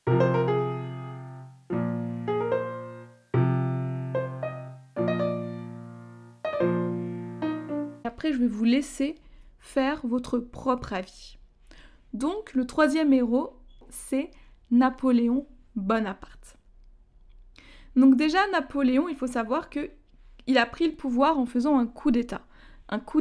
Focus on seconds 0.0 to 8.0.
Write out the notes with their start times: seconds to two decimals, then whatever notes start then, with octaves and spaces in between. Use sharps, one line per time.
0.07 C3 F3 A#4
0.20 C5
0.34 A#4
0.48 G#4
1.70 A#2 F3
2.28 G#4
2.40 A#4
2.52 C5
3.34 C3 F3
4.15 C5
4.43 D#5
4.96 A#2 F3 D5
5.08 D#5
5.19 D5
6.45 D#5
6.53 D5
6.60 A#2 F3 C5
7.42 D#4
7.69 D4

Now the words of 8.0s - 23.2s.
après, je vais vous laisser faire votre propre avis. Donc, le troisième héros, c'est Napoléon Bonaparte. Donc déjà, Napoléon, il faut savoir que il a pris le pouvoir en faisant un coup d'État. Un coup